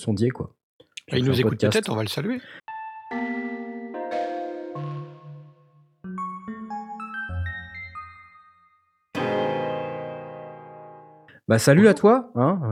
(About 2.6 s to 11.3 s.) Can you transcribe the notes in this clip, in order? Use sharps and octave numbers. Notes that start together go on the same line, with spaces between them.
A5
A#3 B3 G4 B6
D#4 F4 C5
B4 D#5 F5
D3
F#3
C#6
A3
G#5
E6
G6
F2
A#6
C7
D#6
G2 B2 D#3 G#3 B4 C5